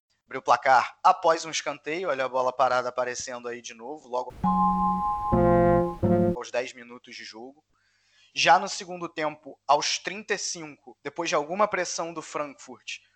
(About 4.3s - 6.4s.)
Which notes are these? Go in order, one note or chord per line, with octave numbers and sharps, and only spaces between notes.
F#3 G#5 C6
B1 B2 F3 A3
G#2 F3 F#3 A3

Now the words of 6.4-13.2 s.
aos 10 minutos de jogo. Já no segundo tempo, aos 35, depois de alguma pressão do Frankfurt,